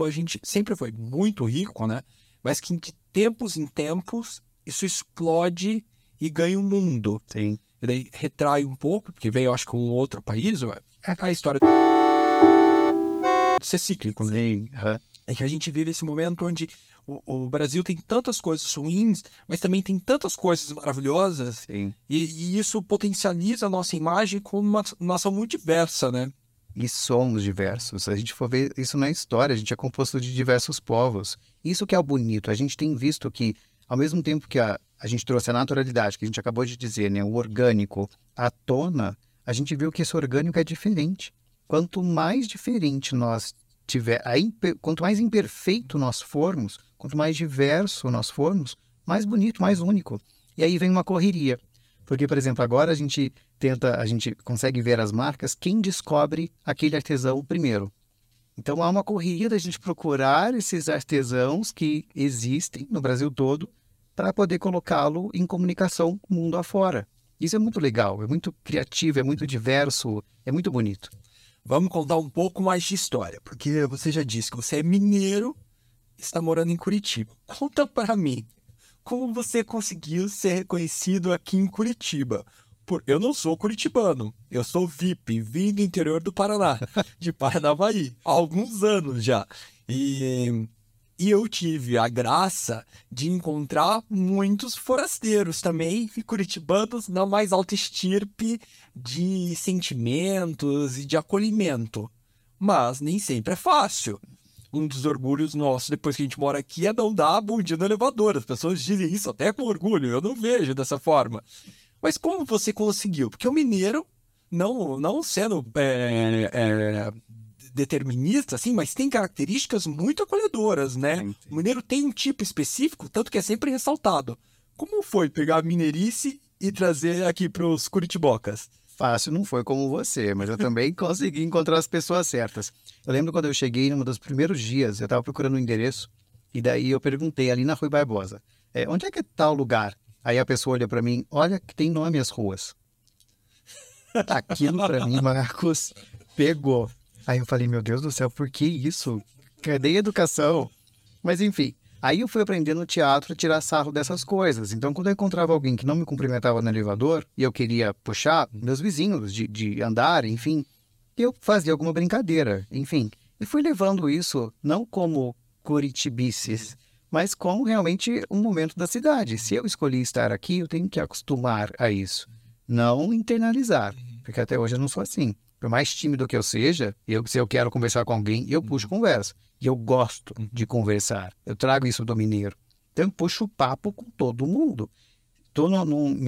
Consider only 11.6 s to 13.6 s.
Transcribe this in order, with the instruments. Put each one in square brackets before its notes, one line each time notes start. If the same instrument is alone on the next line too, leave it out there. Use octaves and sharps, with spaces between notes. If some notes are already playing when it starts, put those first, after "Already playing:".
[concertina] D4 F#4 A4 D5 F#5 [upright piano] E4 G4
[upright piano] E4 G4
[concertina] F#4 C5 F#5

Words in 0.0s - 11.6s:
a gente sempre foi muito rico, né? Mas que de tempos em tempos isso explode e ganha o um mundo. Sim. E daí retrai um pouco, porque veio, acho que, um outro país, é a história